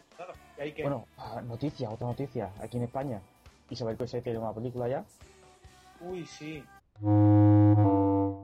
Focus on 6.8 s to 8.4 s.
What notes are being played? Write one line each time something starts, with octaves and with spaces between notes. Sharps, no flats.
G#2
G#2
G2